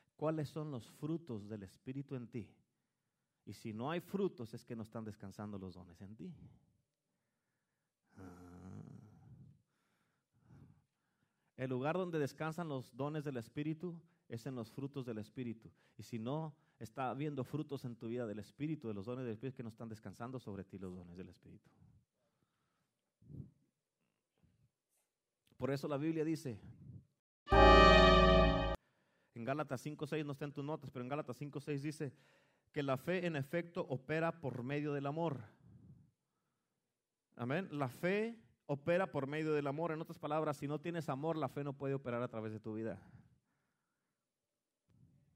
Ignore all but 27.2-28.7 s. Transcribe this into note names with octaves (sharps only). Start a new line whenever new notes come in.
A1 F#2 C#4 D#4 G4 D5 D#5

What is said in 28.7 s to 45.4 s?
en Gálatas 5.6, no está en tus notas, pero en Gálatas 5.6 dice que la fe en efecto opera por medio del amor. Amén. La fe opera por medio del amor. En otras palabras, si no tienes amor, la fe no puede operar a través de tu vida.